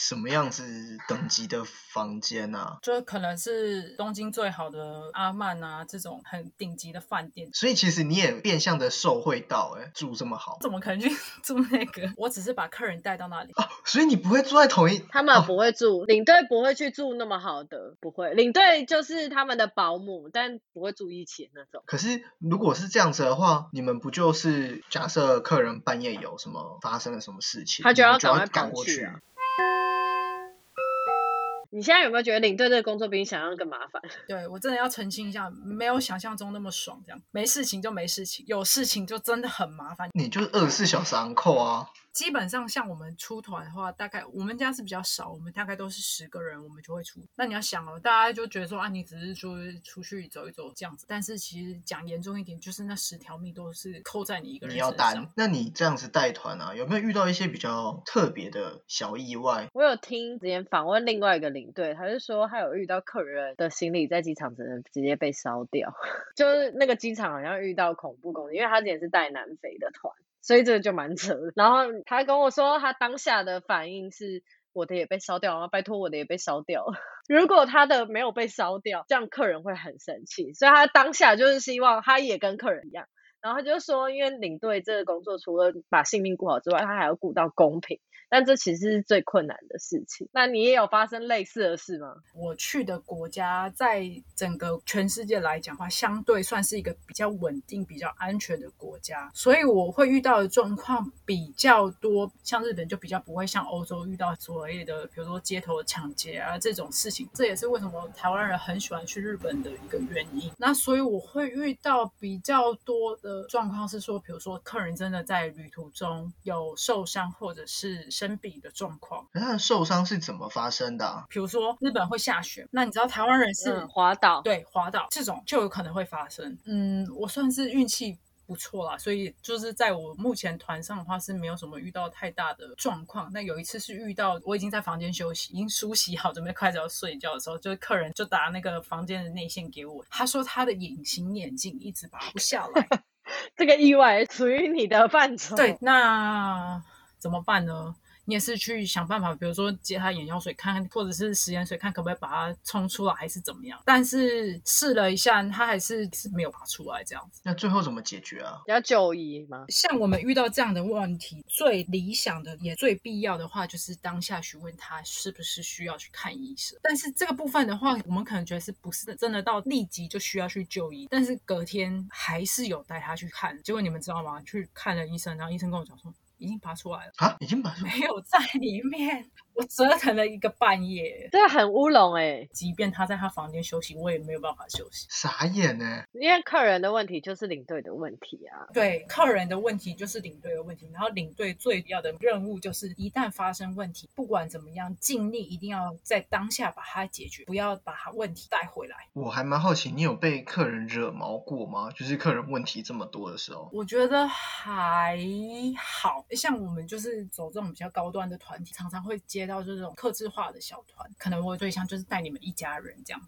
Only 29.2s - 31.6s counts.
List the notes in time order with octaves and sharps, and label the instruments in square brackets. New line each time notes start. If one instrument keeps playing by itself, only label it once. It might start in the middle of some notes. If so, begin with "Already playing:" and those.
[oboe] C5
[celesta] F#4 F#5 A6
[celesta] C5 [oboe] E6
[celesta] A#4 F#5 G5